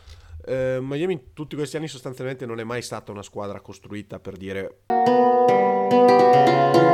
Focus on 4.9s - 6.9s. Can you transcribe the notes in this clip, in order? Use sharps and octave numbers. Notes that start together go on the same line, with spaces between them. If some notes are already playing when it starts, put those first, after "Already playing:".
Already playing: A#3 F#4
B3
G3
B3
G4
F#4
C#3
F4
E3 F4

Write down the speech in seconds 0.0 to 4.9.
Eh, Miami tutti questi anni sostanzialmente non è mai stata una squadra costruita per dire